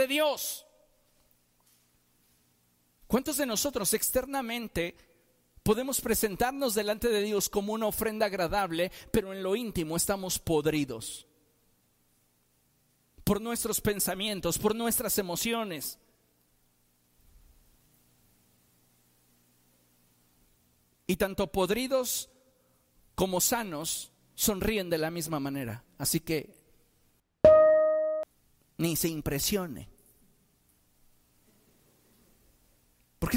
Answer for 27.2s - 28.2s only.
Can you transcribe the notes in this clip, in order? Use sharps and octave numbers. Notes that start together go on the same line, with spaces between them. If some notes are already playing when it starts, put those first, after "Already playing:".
D#5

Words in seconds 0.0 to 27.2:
de Dios. ¿Cuántos de nosotros externamente podemos presentarnos delante de Dios como una ofrenda agradable, pero en lo íntimo estamos podridos por nuestros pensamientos, por nuestras emociones. Y tanto podridos como sanos sonríen de la misma manera. Así que